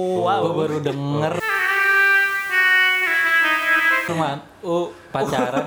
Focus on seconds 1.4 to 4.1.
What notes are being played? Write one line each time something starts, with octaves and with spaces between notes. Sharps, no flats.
A4
G4
F#4
G4
F#4
F#4
E4
E4
D#4
E4
D#4
E4
C5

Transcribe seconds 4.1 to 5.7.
man, Oh, pacaran